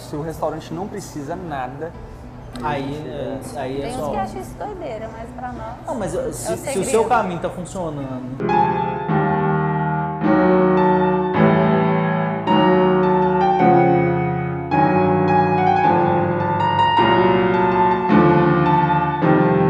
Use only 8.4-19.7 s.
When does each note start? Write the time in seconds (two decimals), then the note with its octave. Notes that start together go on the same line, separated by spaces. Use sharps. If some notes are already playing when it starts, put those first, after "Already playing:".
Already playing: D2 C3 F3 G#3
8.49 G#5
8.53 A5
9.09 D#2 D#3 G3
10.21 D#2 D#3 F#3
10.77 A5
11.34 A1 A2 E3 G3
12.47 D#2 D#3 F#3 A#5
13.03 A5
13.22 A5
13.41 G5
13.59 F2 C#3 F3 F#5
14.71 G1 G2 D#3 F#3 G#5
15.28 G#5
15.58 F#5
15.67 G5
15.76 G#5
15.84 G#1 G2 D3 F3 A5
16.40 A5
16.60 A#5
16.79 A#5
16.97 C2 A#2 F#3 A#5
17.54 A5
17.72 A5
17.91 A5
18.09 D#2 D3 F3
18.66 A5
19.22 F2 C3 D#3 G3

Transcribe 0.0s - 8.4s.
Se o restaurante não precisa nada, Aí, é, aí é Tem uns só. que acham isso doideira, mas para nós. Não, mas se, É o se o seu caminho tá funcionando